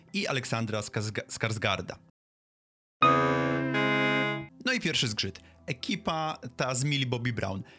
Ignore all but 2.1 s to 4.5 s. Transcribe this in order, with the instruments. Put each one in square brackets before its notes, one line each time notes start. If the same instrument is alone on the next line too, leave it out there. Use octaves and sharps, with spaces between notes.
[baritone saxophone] E2 [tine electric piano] C#3 E4 [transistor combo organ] C4 [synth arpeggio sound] D#6
[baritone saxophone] G#3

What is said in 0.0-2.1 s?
i Aleksandra Skarsgarda.